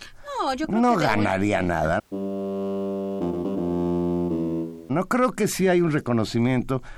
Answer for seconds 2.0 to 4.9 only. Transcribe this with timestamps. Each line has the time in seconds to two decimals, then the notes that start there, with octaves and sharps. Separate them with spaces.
2.12 G2
3.20 F2
3.33 F2
3.45 G2
3.57 F2
4.30 E2